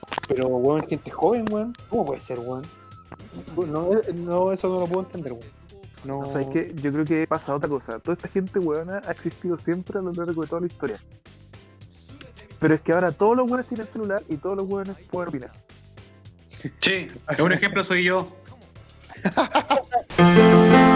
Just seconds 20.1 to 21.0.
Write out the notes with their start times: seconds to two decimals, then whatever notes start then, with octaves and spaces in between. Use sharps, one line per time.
20.18 F3
20.36 A3 C4
20.52 F3
20.70 A3 C4